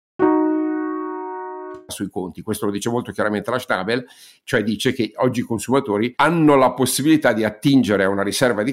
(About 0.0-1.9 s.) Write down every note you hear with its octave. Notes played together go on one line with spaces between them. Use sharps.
D#4 F#4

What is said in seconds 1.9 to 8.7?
sui conti. Questo lo dice molto chiaramente la Schnabel, cioè dice che oggi i consumatori hanno la possibilità di attingere a una riserva di